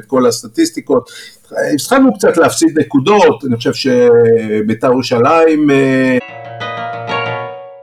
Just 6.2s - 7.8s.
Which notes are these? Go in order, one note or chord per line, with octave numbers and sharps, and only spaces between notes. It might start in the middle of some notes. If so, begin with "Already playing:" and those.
Already playing: E4 C#5 E5 F#5
A#2
A#2
A#2 B4 D#5
A#3
A#2
B2 A#4 C#5
B2